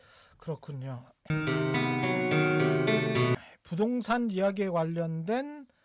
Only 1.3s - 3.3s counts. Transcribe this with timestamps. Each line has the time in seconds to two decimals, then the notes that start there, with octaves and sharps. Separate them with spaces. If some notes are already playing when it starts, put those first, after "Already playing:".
Already playing: D#3
1.47 C3
1.74 B3
2.03 F#3
2.31 D#3
2.60 C3
2.87 A3
3.15 B2